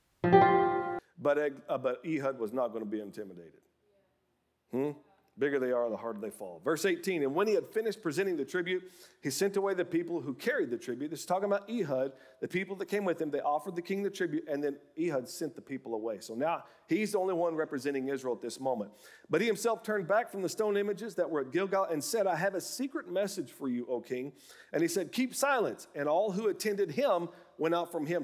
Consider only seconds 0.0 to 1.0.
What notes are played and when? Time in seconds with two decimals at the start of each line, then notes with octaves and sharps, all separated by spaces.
0.24 F3
0.33 G4
0.41 F4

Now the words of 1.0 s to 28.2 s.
But, uh, but Ehud was not going to be intimidated. Hmm? Bigger they are, the harder they fall. Verse 18, and when he had finished presenting the tribute, he sent away the people who carried the tribute. This is talking about Ehud, the people that came with him. They offered the king the tribute, and then Ehud sent the people away. So now he's the only one representing Israel at this moment. But he himself turned back from the stone images that were at Gilgal and said, I have a secret message for you, O king. And he said, Keep silence. And all who attended him went out from him.